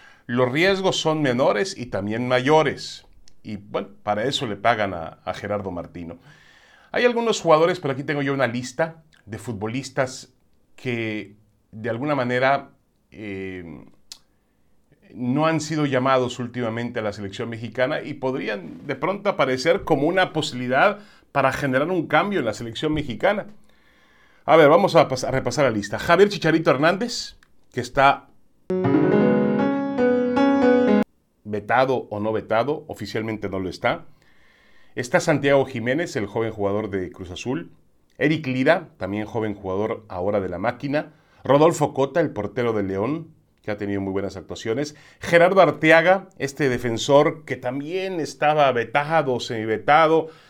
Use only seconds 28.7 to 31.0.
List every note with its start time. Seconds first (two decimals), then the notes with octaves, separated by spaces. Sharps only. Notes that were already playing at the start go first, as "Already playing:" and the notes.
Already playing: F#3
28.84 C#3
28.94 D#3
29.03 F#3
29.11 G#3
29.20 B3
29.59 C#4
29.98 B3
30.36 C#4
30.62 B3
30.87 G#3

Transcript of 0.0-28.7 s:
Los riesgos son menores y también mayores. Y bueno, para eso le pagan a, a Gerardo Martino. Hay algunos jugadores, pero aquí tengo yo una lista de futbolistas que de alguna manera eh, no han sido llamados últimamente a la selección mexicana y podrían de pronto aparecer como una posibilidad para generar un cambio en la selección mexicana. A ver, vamos a, a repasar la lista. Javier Chicharito Hernández, que está